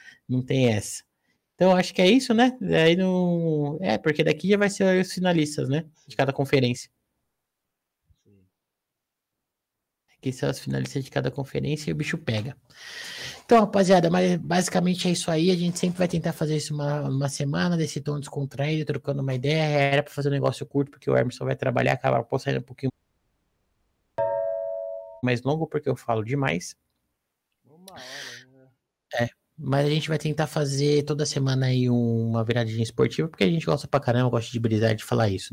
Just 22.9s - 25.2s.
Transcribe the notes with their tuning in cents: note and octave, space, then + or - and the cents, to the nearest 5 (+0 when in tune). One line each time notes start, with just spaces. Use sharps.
C#5 +35 E5 +5 A#5 -15